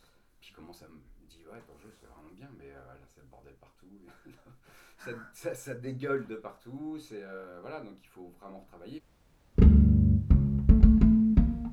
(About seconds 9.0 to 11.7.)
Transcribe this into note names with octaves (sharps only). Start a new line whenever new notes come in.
D2 G2
C#2
A3
A3
A3
A#3